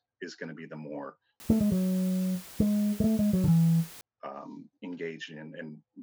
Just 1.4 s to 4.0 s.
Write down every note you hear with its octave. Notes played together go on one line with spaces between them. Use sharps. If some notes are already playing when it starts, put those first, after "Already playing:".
A3
G#3
F#3
G#3
G#3
A3
G#3
F#3
D3
E3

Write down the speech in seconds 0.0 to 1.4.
is going to be the more